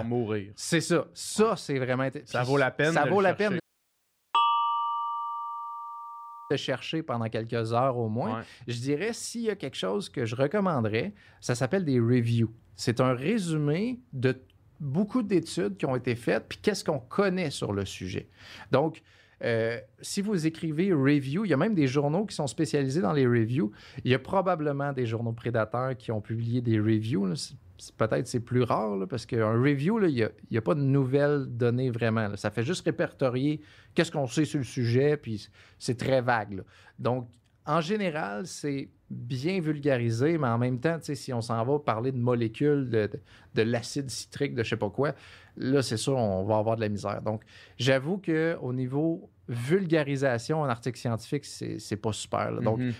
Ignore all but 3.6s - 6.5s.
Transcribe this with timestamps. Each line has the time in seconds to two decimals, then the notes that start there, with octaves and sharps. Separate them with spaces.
4.35 A#5 D6 F#7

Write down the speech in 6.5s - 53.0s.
de chercher pendant quelques heures au moins. Ouais. Je dirais, s'il y a quelque chose que je recommanderais, ça s'appelle des reviews. C'est un résumé de beaucoup d'études qui ont été faites, puis qu'est-ce qu'on connaît sur le sujet. Donc, euh, si vous écrivez review, il y a même des journaux qui sont spécialisés dans les reviews. Il y a probablement des journaux prédateurs qui ont publié des reviews. Peut-être c'est plus rare, parce qu'un review, il n'y a, pas de nouvelles données vraiment. Ça fait juste répertorier qu'est-ce qu'on sait sur le sujet, puis c'est très vague. Donc, en général, c'est bien vulgarisé, mais en même temps, si on s'en va parler de molécules, de, de- de l'acide citrique, de je sais pas quoi, là, c'est sûr, on va avoir de la misère. Donc, j'avoue qu'au niveau vulgarisation en article scientifique, c'est pas super. là. Donc, Mhm.